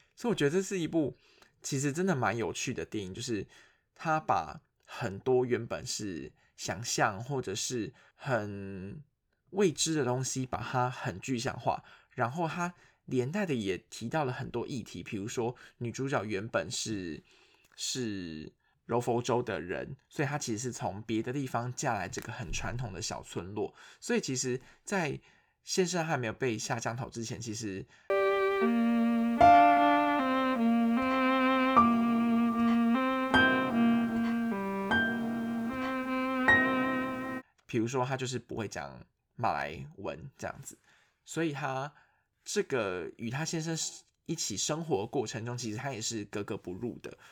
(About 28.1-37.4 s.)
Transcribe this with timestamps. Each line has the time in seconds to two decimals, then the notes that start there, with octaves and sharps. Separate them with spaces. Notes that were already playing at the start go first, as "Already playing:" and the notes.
Already playing: G4 D5
28.62 A#3
29.40 D4 F5
29.80 D4
30.19 C4
30.59 A#3
30.98 C4
31.77 A#3 D6
32.55 A#3
32.95 C4
33.33 C4 G6
33.73 A#3
34.12 A#3
34.52 G3
34.90 A#3 G6
35.69 C4
36.09 C4
36.48 A#6